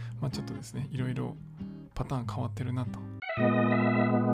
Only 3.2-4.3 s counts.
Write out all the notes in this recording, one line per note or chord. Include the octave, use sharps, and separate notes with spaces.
F#5
E5
A#2 G#3 B3 D#5
E5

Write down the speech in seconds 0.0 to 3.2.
まあちょっとですねいろいろパターン変わってるなと